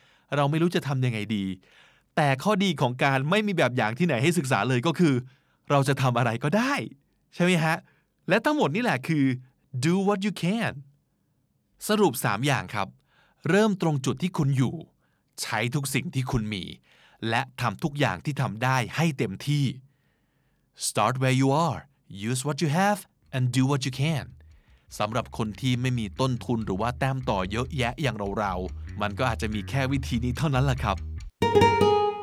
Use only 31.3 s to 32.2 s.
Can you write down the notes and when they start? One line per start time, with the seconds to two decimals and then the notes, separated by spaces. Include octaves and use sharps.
31.42 A#4
31.55 G#4
31.61 A#4
31.81 G#4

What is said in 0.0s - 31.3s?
เราไม่รู้จะทำยังไงดีแต่ข้อดีของการไม่มีแบบอย่างที่ไหนให้ศึกษาเลยก็คือเราจะทำอะไรก็ได้ใช่ไหมฮะและทั้งหมดนี่แหละคือ do what you can สรุป 3 อย่างครับ เริ่มตรงจุดที่คุณอยู่ใช้ทุกสิ่งที่คุณมีและทำทุกอย่างที่ทำได้ให้เต็มที่ start where you are use what you have and do what you can สำหรับคนที่ไม่มีต้นทุนหรือว่าแต้มต่อเยอะแยะอย่างเราๆ มันก็อาจจะมีแค่วิธีนี้เท่านั้นแหละครับ